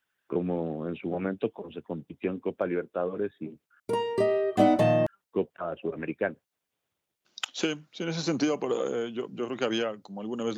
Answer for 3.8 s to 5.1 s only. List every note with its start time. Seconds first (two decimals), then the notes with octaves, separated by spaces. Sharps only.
3.89 A#4 A#5
4.18 G4 D#5
4.57 B3 D#4 D5 E5 F#5
4.79 A#2 D#3 F3 D#5 A5